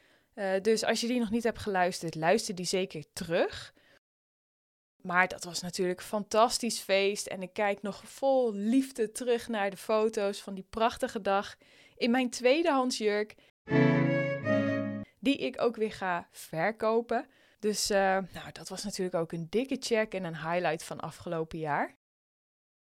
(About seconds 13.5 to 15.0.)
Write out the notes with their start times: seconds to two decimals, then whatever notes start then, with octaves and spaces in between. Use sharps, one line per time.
13.69 C#3 E3 B3 E4 A4
14.07 C#5
14.43 A2 G#3 C#4 D#5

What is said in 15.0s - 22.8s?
die ik ook weer ga verkopen. Dus uh, nou, dat was natuurlijk ook een dikke check en een highlight van afgelopen jaar.